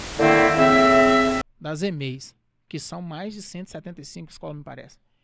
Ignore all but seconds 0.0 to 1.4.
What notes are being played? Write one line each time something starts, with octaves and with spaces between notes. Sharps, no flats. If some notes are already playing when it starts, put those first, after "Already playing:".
A2 D3 D#3 A#3 C4 E4
C#3 C4 E5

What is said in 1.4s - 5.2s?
das EMEIs, que são mais de 175 escolas, me parece.